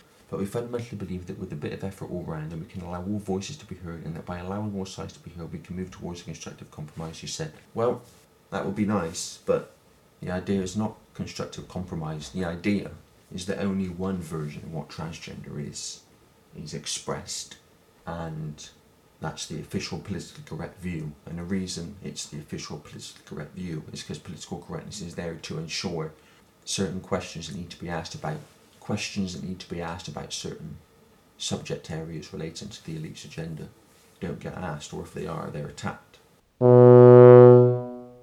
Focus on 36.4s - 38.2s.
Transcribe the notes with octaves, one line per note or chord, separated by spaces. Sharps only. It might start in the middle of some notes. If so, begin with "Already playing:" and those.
B2